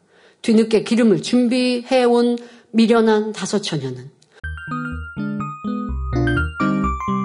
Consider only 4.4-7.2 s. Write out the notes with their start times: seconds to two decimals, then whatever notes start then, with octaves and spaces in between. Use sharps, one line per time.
4.44 D#2 G6
4.57 F6
4.68 D#3 B3 D#6
4.85 F6
4.92 D#2
5.17 D3 G#3 D4
5.40 D3 D#6
5.64 G#3 B3
5.89 C2
6.13 B2 B3 D4 F4
6.27 G6
6.36 D#2 F6
6.60 D3 G3 C4 D#4 D6
6.84 C2 D6
7.00 C6
7.08 C3 G3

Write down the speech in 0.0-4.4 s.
뒤늦게 기름을 준비해온 미련한 다섯 처녀는